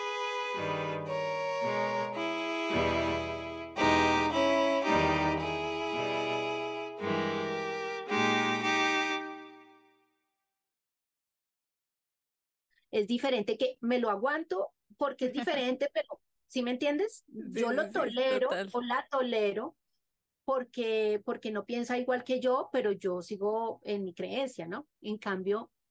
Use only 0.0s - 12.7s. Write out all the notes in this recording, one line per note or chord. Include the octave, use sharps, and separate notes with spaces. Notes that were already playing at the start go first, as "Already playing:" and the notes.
Already playing: G#4 B4
G2 D#3 G3
A#4 C#5
B2 G#3
E4 G#4
E2 B2 G3
E2 B2 G#3 D#4 G4
C#4 E4
E2 D#3 G3 D#4 G4
E4 G#4
B2 G3
G2 E3 G#3 G4 A#4
A#2 G#3 D#4 G4
D#4 G4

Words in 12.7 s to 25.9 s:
Es diferente que me lo aguanto porque es diferente, pero ¿sí me entiendes? yo lo tolero o la tolero porque, porque no piensa igual que yo, pero yo sigo en mi creencia, ¿no? En cambio,